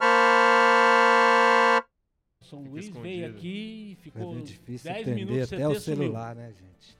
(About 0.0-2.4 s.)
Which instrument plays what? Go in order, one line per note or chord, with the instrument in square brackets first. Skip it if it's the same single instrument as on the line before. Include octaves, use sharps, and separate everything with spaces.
[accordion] A#3 C5 A5 B5 C#6 F6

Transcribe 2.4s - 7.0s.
São Fica Luís, escondido. veio aqui, ficou É difícil 10 atender minutos, até o sumiu. celular, né, gente?